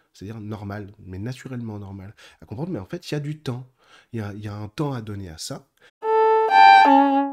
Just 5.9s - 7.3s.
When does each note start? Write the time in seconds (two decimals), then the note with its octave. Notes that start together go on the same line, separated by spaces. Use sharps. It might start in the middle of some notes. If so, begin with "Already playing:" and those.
6.05 A4
6.51 G5 A5
6.88 C#4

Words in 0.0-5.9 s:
C'est-à-dire normal, mais naturellement normal. À comprendre, mais en fait, il y a du temps. Il y a, un temps à donner à ça.